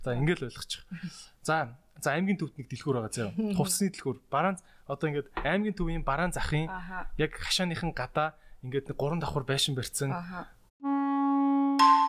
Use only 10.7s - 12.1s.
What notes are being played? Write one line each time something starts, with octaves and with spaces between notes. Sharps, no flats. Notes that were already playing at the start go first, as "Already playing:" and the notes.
C#4
A5 C6